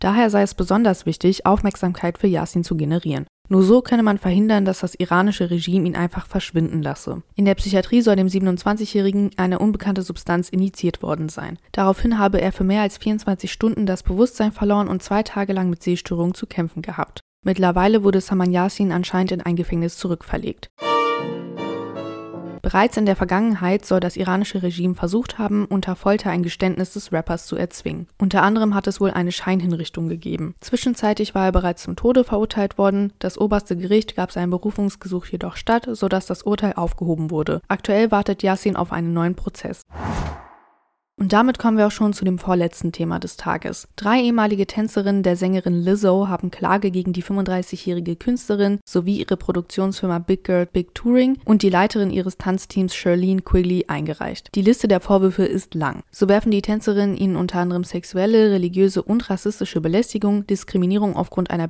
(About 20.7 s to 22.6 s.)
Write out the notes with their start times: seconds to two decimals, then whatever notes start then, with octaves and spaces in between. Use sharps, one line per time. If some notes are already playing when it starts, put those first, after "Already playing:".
20.81 E3 A3 D4 A#4 D5
21.18 C#3 F3 A#3
21.57 A2 G3 C#4 E4 A#4 D5
21.95 E3 A3 E4 C#5 E5
22.33 A2 F3 A3 C#4 F4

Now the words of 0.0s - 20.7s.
Daher sei es besonders wichtig, Aufmerksamkeit für Yasin zu generieren. Nur so könne man verhindern, dass das iranische Regime ihn einfach verschwinden lasse. In der Psychiatrie soll dem 27-Jährigen eine unbekannte Substanz initiiert worden sein. Daraufhin habe er für mehr als 24 Stunden das Bewusstsein verloren und zwei Tage lang mit Sehstörungen zu kämpfen gehabt. Mittlerweile wurde Saman Yassin anscheinend in ein Gefängnis zurückverlegt.